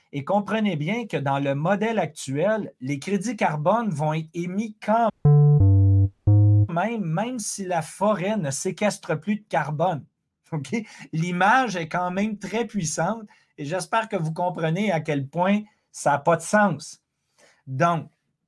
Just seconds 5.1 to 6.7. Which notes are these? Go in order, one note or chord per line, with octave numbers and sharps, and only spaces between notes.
D3
G2
G#2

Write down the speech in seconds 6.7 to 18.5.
même, même si la forêt ne séquestre plus de carbone. L'image est quand même très puissante et j'espère que vous comprenez à quel point ça n'a pas de sens. Donc,